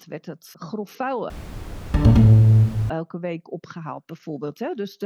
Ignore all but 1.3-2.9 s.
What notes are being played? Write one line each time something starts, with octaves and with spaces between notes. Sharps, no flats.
D3
A2
A2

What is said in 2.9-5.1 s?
elke week opgehaald, bijvoorbeeld. Hè? Dus de,